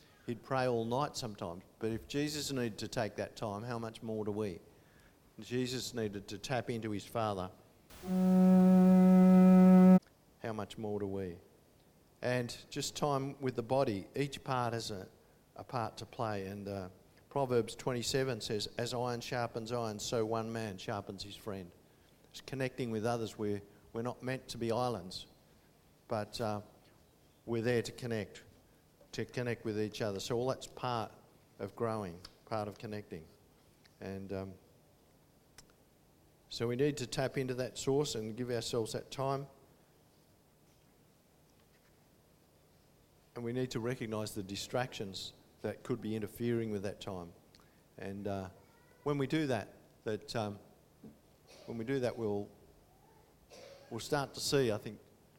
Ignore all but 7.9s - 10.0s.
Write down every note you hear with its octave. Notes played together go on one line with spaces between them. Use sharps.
F#3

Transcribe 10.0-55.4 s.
How much more do we? And just time with the body. Each part has a, a part to play. And uh, Proverbs 27 says, As iron sharpens iron, so one man sharpens his friend. It's connecting with others. We're, we're not meant to be islands, but uh, we're there to connect, to connect with each other. So all that's part of growing, part of connecting. And um, so we need to tap into that source and give ourselves that time. And we need to recognize the distractions that could be interfering with that time. And uh, when we do that, that um, when we do that, we'll we'll start to see, I think,